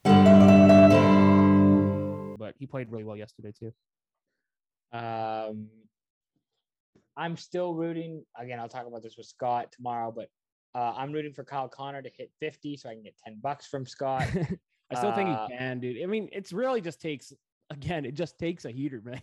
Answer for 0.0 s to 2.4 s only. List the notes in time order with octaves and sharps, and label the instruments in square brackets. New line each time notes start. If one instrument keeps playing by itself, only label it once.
[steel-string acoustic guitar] G2 D3 G3 F#5
E5
D5
E5
E5
G2 D3 G3 C5